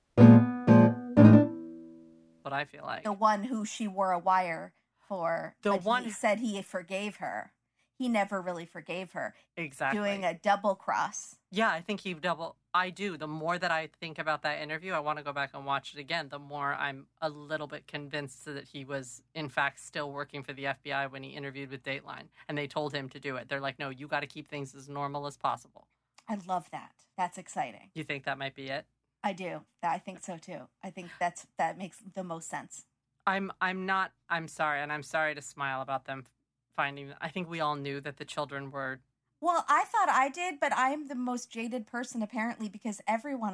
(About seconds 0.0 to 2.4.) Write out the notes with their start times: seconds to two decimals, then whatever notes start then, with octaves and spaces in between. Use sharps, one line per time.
0.18 A#2 F3 G#3 B3
0.67 A#2 F3 G#3
1.17 A2 E3 G#3 D4
1.24 D#4
1.33 D4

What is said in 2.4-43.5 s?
what I feel like. the one who she wore a wire for, The but one- he said he forgave her. He never really forgave her. exactly. Doing a double cross. Yeah, I think he double. I do. The more that I think about that interview, I want to go back and watch it again. The more I'm a little bit convinced that he was, in fact, still working for the FBI when he interviewed with Dateline, and they told him to do it. They're like, "No, you got to keep things as normal as possible." I love that. That's exciting. You think that might be it? I do. I think so too. I think that's that makes the most sense. I'm. I'm not. I'm sorry, and I'm sorry to smile about them finding. I think we all knew that the children were. Well, I thought I did, but I'm the most jaded person apparently because everyone